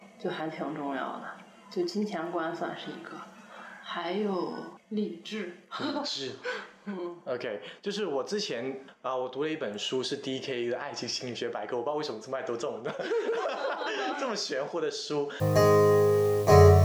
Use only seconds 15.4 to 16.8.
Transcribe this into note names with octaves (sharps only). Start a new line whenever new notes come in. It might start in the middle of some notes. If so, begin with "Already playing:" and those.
Already playing: G#2 D#3
G#3
F#2 D3 G#3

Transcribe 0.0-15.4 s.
就还挺重要的，就金钱观算是一个，还有理智，理智。嗯 OK，就是我之前啊、我读了一本书，是 DK 的《爱情心理学百科》，我不知道为什么这么爱读这种的 这么玄乎的书。